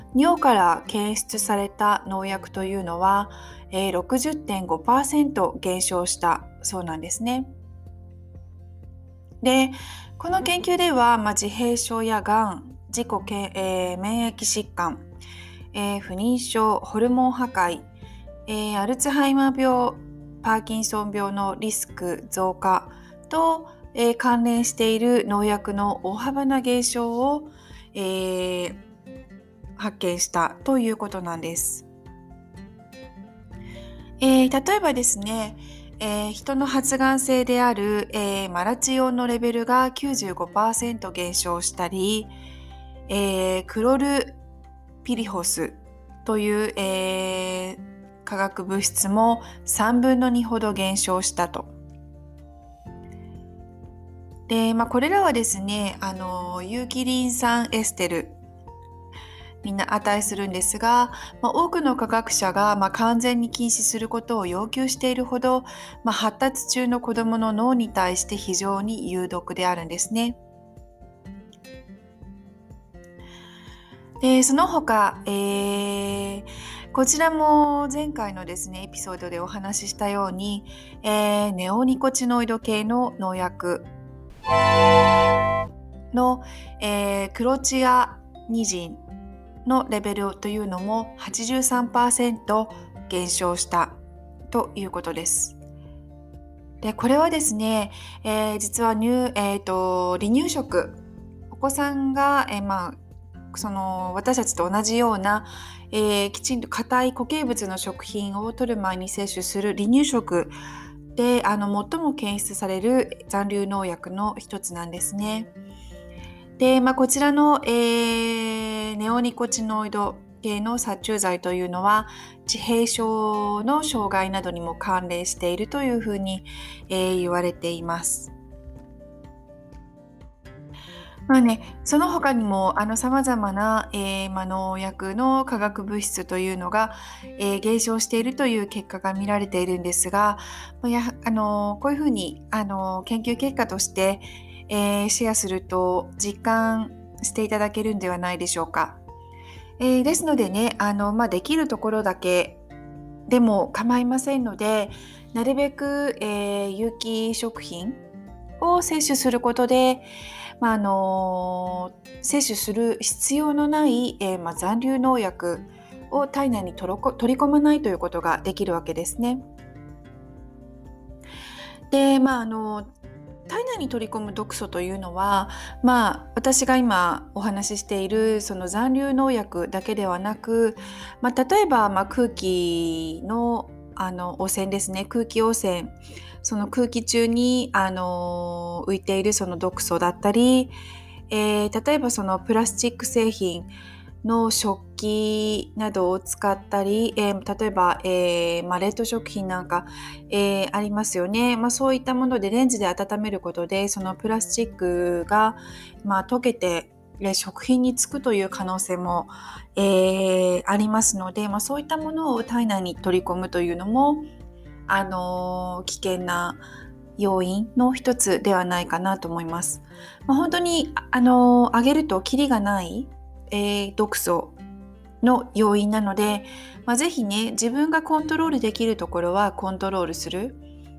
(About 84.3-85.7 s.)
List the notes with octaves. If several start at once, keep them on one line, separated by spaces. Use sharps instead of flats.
G1 B4 E5 G5 A5 C6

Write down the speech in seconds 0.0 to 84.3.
尿から検出された農薬というのは、えー、60.5%減少したそうなんですね。で、この研究では、まあ、自閉症やがん、自己け、えー、免疫疾患、えー、不妊症、ホルモン破壊、えー、アルツハイマー病、パーキンソン病のリスク増加と、えー、関連している農薬の大幅な減少を、えー、発見したということなんです。えー、例えばですね、えー、人の発がん性である、えー、マラチオンのレベルが95%減少したり、えー、クロルピリホスという、えー、化学物質も3分の2ほど減少したと。で、まあ、これらはですね、あの、有機リン酸エステルみんな値するんですが、まあ、多くの科学者が、まあ、完全に禁止することを要求しているほど、まあ、発達中の子どもの脳に対して非常に有毒であるんですね。でその他、えー、こちらも前回のですね、エピソードでお話ししたように、えー、ネオニコチノイド系の農薬